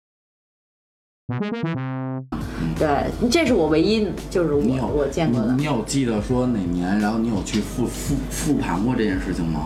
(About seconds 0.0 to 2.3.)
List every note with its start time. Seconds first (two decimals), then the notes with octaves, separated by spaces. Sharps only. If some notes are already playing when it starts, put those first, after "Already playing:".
1.29 B2
1.40 G#3
1.52 A#3
1.63 E3
1.74 C3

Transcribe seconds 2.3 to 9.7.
对，这是我唯一就是我我见过的你。你有记得说哪年，然后你有去复复复盘过这件事情吗？